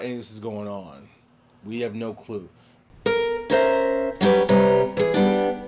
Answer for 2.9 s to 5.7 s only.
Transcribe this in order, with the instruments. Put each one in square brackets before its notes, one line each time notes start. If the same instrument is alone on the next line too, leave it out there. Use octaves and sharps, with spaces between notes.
[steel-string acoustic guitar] A#4
C#4 A#4 C5 E5
F#3 G3 C#4 G4 B4
C3 G3 B4 C#5 A#5
E3 G#4
G3 B3 D4